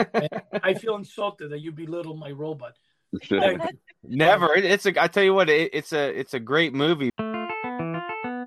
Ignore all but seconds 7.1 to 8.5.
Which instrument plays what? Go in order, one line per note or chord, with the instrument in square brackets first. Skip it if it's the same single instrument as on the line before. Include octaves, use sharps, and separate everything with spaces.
[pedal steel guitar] A3
F4
A4
B3
E3
F4
A4
B3